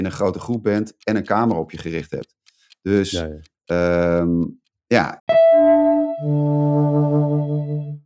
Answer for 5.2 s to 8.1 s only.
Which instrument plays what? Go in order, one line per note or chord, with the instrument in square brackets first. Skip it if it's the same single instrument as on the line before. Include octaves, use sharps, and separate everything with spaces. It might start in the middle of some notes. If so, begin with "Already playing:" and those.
[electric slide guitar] E5
[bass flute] D4
D3